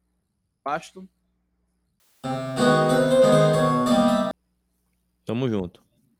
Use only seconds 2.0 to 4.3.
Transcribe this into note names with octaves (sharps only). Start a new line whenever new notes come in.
C3
D#3 G#3 B3 D#4 F#4
C3 B4
C5
D#3 G#3 B3 D#4
C5
B2 C#5
G3 A#3 D#4 D5
E5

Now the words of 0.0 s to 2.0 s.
Pasto.